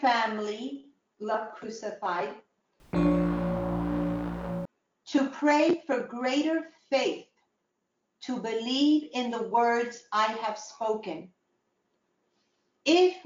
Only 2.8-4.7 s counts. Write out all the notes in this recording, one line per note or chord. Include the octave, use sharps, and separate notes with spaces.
A#1 F3 D4 C#5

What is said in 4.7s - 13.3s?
to pray for greater faith to believe in the words I have spoken. If